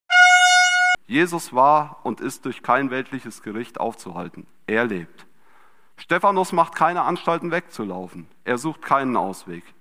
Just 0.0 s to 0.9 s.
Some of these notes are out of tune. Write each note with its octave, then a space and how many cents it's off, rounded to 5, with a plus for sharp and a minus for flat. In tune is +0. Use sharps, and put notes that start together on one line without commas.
F#5 -35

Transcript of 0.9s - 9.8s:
Jesus war und ist durch kein weltliches Gericht aufzuhalten. Er lebt. Stephanus macht keine Anstalten wegzulaufen. Er sucht keinen Ausweg.